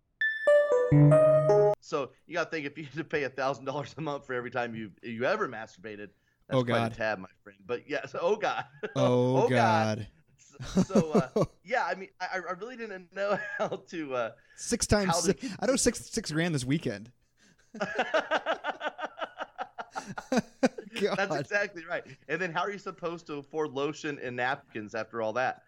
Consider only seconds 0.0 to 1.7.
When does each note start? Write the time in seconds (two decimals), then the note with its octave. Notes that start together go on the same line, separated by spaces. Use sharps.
0.21 A6
0.47 D5
0.72 B4
0.92 D3
1.11 D#5
1.49 G#4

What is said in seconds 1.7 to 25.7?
So you got to think if you had to pay a thousand dollars a month for every time you you ever masturbated, that's Oh, quite God. a tab, my friend. But yeah, so, oh god. Oh, God. god. So uh, yeah, I mean, I, I really didn't know how to. Uh, Six times. Six, did- I know six six grand this weekend. That's exactly right. And then how are you supposed to afford lotion and napkins after all that?